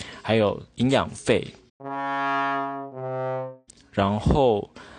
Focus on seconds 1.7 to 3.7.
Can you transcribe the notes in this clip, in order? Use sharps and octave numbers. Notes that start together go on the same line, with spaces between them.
C#3
C3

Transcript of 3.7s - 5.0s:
然后，